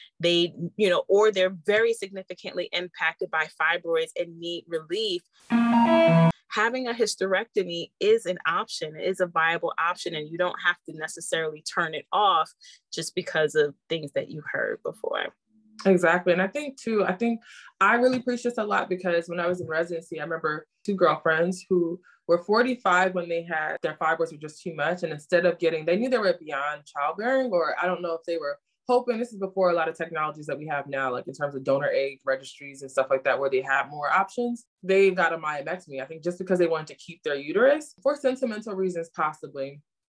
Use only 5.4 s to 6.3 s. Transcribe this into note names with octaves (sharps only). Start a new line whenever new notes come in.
A#3
A#5
E4
E3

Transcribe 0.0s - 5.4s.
they, you know, or they're very significantly impacted by fibroids and need relief,